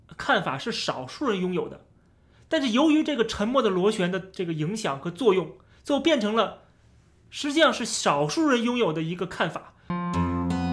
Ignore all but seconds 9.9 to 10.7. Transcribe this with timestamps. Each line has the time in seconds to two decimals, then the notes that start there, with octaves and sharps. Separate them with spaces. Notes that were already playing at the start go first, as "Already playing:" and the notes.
Already playing: F3
10.14 F2
10.50 B3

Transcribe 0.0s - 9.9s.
看法是少数人拥有的，但是由于这个沉默的螺旋的这个影响和作用，最后变成了。实际上是少数人拥有的一个看法，